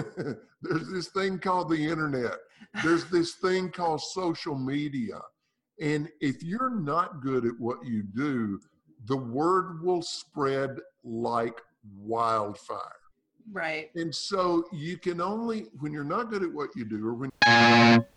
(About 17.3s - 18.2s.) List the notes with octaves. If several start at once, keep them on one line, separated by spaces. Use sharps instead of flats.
A#2 G#5